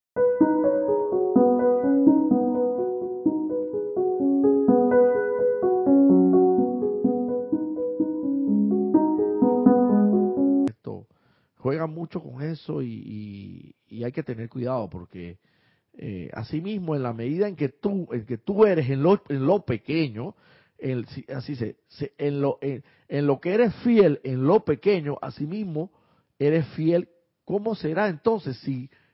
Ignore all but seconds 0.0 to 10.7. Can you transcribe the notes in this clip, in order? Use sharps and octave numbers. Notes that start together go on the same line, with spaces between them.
B4
D#4
C#5
G#4
F#4
B3
B4
C#4
D#4
B3
B4
F#4
F#4
D#4
B4
G#4
F#4
C#4
G#4
B3
B4
G#4
B4
F#4
C#4
F#3
F#4
B3
G#4
B3
B4
D#4
B4
D#4
C#4
G#3
F#4
D#4
G#4
B3
B3
G#3
F#4
C#4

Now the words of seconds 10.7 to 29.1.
esto juegan mucho con eso y, y hay que tener cuidado porque eh, asimismo, en la medida en que tú, en que tú eres en lo, en lo pequeño, así se, en, lo, en, lo que eres fiel en lo pequeño, asimismo, eres fiel. ¿Cómo será entonces si,